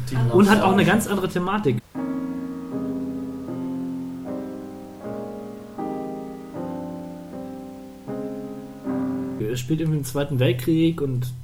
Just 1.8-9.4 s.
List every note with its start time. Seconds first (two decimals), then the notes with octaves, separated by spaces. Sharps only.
1.95 F2 D#3 A#3 C#4
2.71 F1 F2 C#3 G#3
3.48 F2 C3 F3
4.25 G#2 G3 C4
5.01 A#2 G#3 C#4
5.78 F2 D#3 G#3 D#4 G4
6.54 G2 F3 C4
7.31 G2 G3 C4
8.07 C#3 G#3 C4
8.84 G1 F2 C3 G3